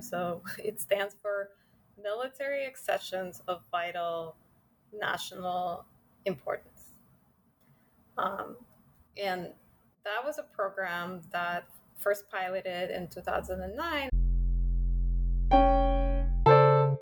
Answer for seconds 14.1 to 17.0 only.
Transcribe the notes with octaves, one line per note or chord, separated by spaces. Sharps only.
F1
C#4 G5
C#3 A4 C5 D5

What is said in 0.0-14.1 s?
So it stands for Military Accessions of Vital National Importance. Um, and that was a program that first piloted in 2009